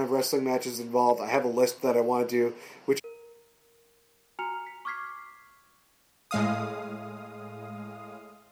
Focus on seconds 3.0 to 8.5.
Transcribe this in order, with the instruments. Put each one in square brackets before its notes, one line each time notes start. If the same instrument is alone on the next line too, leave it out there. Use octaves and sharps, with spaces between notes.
[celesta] A#4
F#4 G#5 A#5 F6 C#7 F7
B6
C#6 D6 F6 G#6 B6 C7
[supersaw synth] A2 G#3 F5 D#6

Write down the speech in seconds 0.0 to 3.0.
of wrestling matches involved. I have a list that I want to do, which